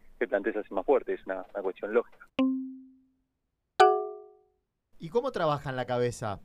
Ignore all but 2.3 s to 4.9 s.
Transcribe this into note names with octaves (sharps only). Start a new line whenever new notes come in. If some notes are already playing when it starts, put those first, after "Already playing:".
C4
F#4 G#4 E5 F#5 D6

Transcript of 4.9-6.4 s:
¿Y cómo trabaja en la cabeza?